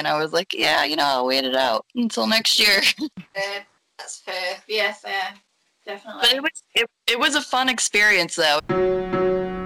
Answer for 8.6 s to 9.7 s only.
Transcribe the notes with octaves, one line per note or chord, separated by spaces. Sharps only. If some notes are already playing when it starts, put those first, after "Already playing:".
F#3
F#3